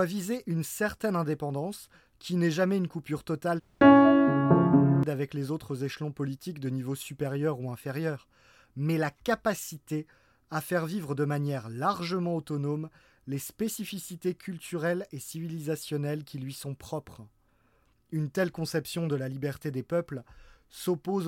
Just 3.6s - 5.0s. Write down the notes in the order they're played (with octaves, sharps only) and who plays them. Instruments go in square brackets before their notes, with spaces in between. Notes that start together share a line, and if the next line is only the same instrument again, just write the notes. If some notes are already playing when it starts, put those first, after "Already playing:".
[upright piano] C#4 [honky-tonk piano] E4
[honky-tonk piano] E4
C#3
F3
C#3